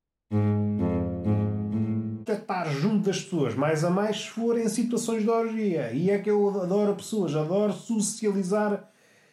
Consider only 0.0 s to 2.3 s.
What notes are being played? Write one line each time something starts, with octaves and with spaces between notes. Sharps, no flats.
G#2
F2
G#2
A2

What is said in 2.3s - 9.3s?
de estar junto das pessoas, mais a mais se for em situações de orgia. E é que eu adoro pessoas, adoro socializar